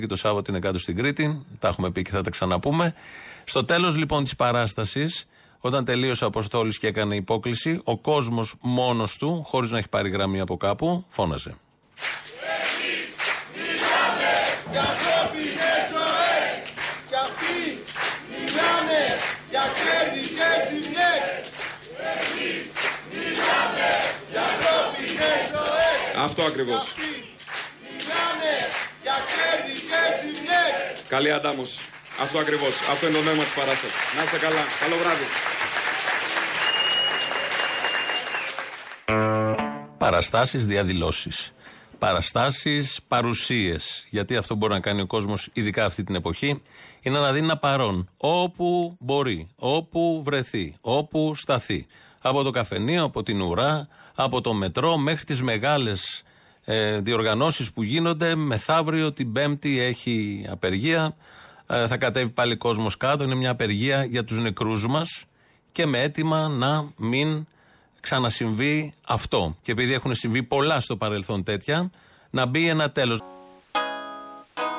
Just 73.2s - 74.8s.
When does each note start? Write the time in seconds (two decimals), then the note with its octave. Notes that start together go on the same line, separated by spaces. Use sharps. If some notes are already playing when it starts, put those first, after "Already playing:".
Already playing: F#3 C#4
73.75 E3 G#3 C#4 G#4
74.57 E3 G#3 B3 D#4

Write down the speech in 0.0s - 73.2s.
και το Σάββατο είναι κάτω στην Κρήτη. Τα έχουμε πει και θα τα ξαναπούμε. Στο τέλος λοιπόν της παράστασης, όταν τελείωσε ο Αποστόλης και έκανε υπόκληση, ο κόσμος μόνος του, χωρίς να έχει πάρει γραμμή από κάπου, φώναζε. για ανθρώπινες ζωές και αυτοί μιλάνε για κέρδη και ζημιές. Εμείς μιλάμε για ανθρώπινες ζωές. Αυτό ακριβώς. Αυτοί μιλάνε για κέρδη και ζημιές. Καλή αντάμωση. Αυτό ακριβώς. Αυτό είναι το νόημα της παράστασης. Να είστε καλά. Καλό βράδυ. Παραστάσεις, διαδηλώσεις. Παραστάσεις, παρουσίες. Γιατί αυτό μπορεί να κάνει ο κόσμος, ειδικά αυτή την εποχή, είναι να δίνει ένα παρόν. Όπου μπορεί, όπου βρεθεί, όπου σταθεί. Από το καφενείο, από την ουρά, από το μετρό, μέχρι τις μεγάλες ε, διοργανώσεις που γίνονται. Μεθαύριο την Πέμπτη έχει απεργία. Ε, θα κατέβει πάλι κόσμος κάτω. Είναι μια απεργία για τους νεκρούς μας και με αίτημα να μην ξανασυμβεί αυτό. Και επειδή έχουν συμβεί πολλά στο παρελθόν τέτοια, να μπει ένα τέλος.